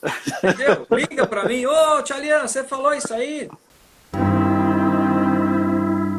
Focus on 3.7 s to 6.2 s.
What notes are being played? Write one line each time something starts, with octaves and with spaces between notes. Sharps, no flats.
G2 D#3 C4 E4